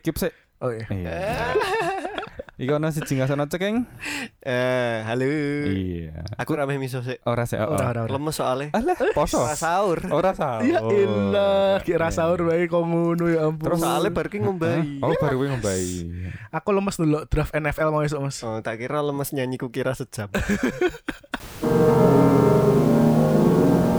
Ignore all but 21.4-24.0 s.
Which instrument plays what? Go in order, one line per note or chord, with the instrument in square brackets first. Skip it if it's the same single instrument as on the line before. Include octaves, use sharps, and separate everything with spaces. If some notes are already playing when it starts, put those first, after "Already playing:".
[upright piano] F1 [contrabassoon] D#3
[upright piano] F1
[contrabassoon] C#3
[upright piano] G#3
[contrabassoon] C3 [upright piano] D#3
[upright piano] G#3
[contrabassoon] A#2
[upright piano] D#3
[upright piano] D#2 [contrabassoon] G#2
[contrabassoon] F2
[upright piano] F1
[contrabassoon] F#2
[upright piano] F1
[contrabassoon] A#2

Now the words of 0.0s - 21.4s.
keep sik. Oh iya. Iki ono siji ngasono cekeng. Eh, halo. Iya. Aku rame miso sik. Ora sik. Ora ora ora. Lemes soalnya. Alah, poso. Ora sahur. Ora sahur. Ya elah, kira Iya. sahur bae kok ngono ya ampun. Terus soalnya baru ki ngombai. Oh, baru kuwi ngombai. Aku lemes dulu draft NFL mau esok Mas. Oh, tak kira lemes nyanyi kukira sejam.